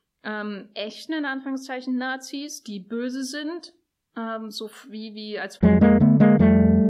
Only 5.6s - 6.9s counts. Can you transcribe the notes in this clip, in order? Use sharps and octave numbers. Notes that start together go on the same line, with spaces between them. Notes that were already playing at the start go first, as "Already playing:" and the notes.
F2 F#3 G#3
G#3 A#3
D3 A3 B3
G#3 A#3
F2 G3 A3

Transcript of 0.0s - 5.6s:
ähm, echten, in Anführungszeichen, Nazis, die böse sind, ähm, so wie, wie, als